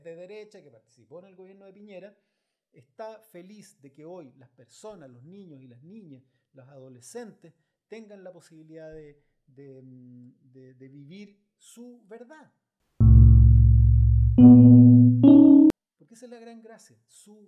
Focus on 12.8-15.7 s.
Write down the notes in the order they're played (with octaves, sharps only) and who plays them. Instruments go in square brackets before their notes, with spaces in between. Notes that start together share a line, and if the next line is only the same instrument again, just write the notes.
[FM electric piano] C2 A2
A#2 B3
C#4 D#4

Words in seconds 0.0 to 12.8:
es de derecha, que participó en el gobierno de Piñera, está feliz de que hoy las personas, los niños y las niñas, los adolescentes, tengan la posibilidad de, mm, de vivir su verdad.